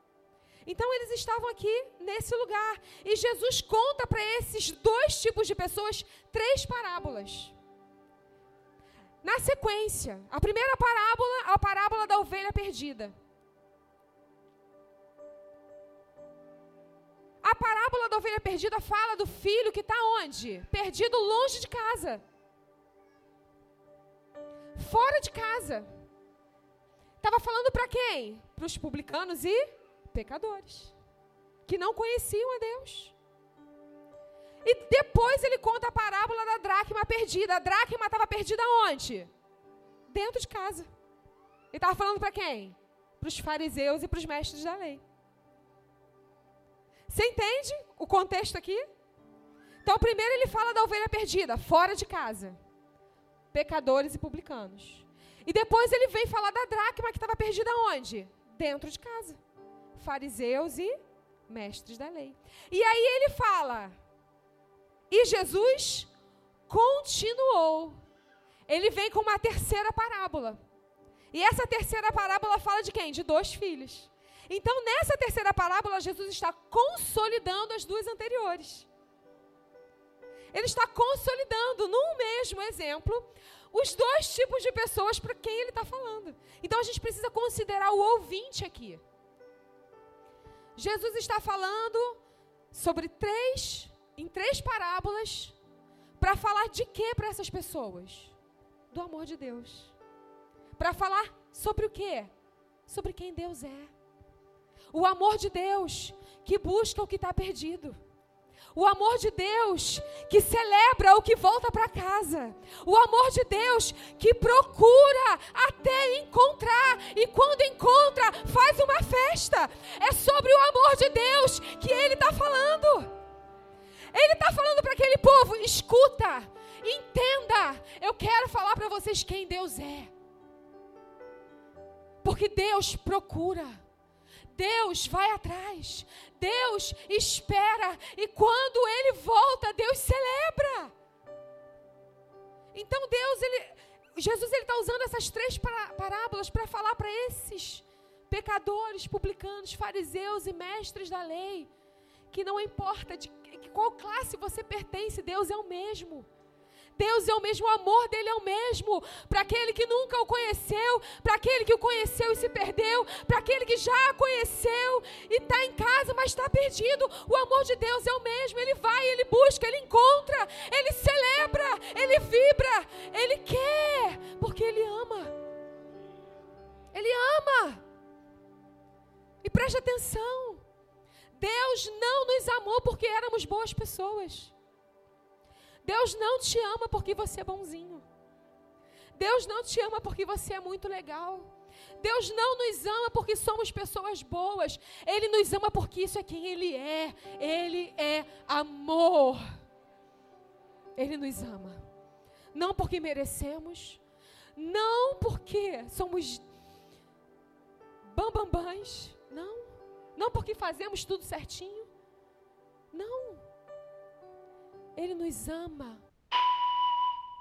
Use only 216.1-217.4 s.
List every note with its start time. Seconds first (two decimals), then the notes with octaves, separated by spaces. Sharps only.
216.32 B5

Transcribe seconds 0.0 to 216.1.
Então eles estavam aqui nesse lugar. E Jesus conta para esses dois tipos de pessoas três parábolas. Na sequência, a primeira parábola, a parábola da ovelha perdida. A parábola da ovelha perdida fala do filho que está onde? Perdido longe de casa. Fora de casa. Estava falando para quem? Para os publicanos e pecadores. Que não conheciam a Deus. E depois ele conta a parábola da dracma perdida. A dracma estava perdida onde? Dentro de casa. Ele estava falando para quem? Para os fariseus e para os mestres da lei. Você entende o contexto aqui? Então, primeiro ele fala da ovelha perdida, fora de casa. Pecadores e publicanos. E depois ele vem falar da dracma que estava perdida onde? Dentro de casa. Fariseus e mestres da lei. E aí ele fala. E Jesus continuou. Ele vem com uma terceira parábola. E essa terceira parábola fala de quem? De dois filhos. Então, nessa terceira parábola, Jesus está consolidando as duas anteriores. Ele está consolidando, num mesmo exemplo, os dois tipos de pessoas para quem ele está falando. Então, a gente precisa considerar o ouvinte aqui. Jesus está falando sobre três, em três parábolas, para falar de quê para essas pessoas? Do amor de Deus. Para falar sobre o quê? Sobre quem Deus é. O amor de Deus que busca o que está perdido. O amor de Deus que celebra o que volta para casa. O amor de Deus que procura até encontrar. E quando encontra, faz uma festa. É sobre o amor de Deus que ele está falando. Ele está falando para aquele povo: escuta, entenda. Eu quero falar para vocês quem Deus é. Porque Deus procura Deus vai atrás, Deus espera, e quando Ele volta, Deus celebra. Então Deus, ele, Jesus ele está usando essas três parábolas para falar para esses pecadores, publicanos, fariseus e mestres da lei, que não importa de qual classe você pertence, Deus é o mesmo. Deus é o mesmo, o amor dele é o mesmo. Para aquele que nunca o conheceu, para aquele que o conheceu e se perdeu, para aquele que já conheceu e está em casa, mas está perdido. O amor de Deus é o mesmo. Ele vai, ele busca, ele encontra, ele celebra, ele vibra, ele quer, porque ele ama. Ele ama. E preste atenção. Deus não nos amou porque éramos boas pessoas. Deus não te ama porque você é bonzinho. Deus não te ama porque você é muito legal. Deus não nos ama porque somos pessoas boas. Ele nos ama porque isso é quem Ele é. Ele é amor. Ele nos ama. Não porque merecemos, Não porque somos bambambãs. Não. Não porque fazemos tudo certinho. Não. Ele nos ama